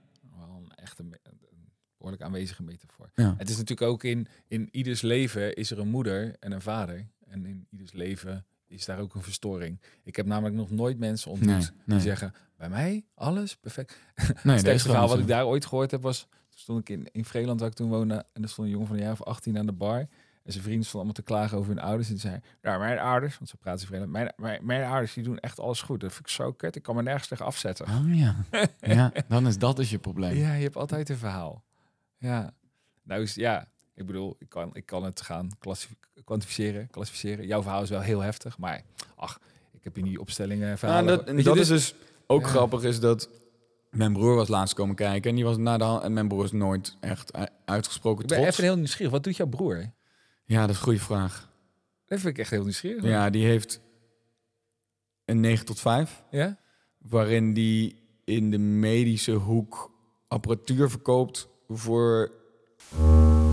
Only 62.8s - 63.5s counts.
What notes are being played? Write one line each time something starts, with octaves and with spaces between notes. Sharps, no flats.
D#2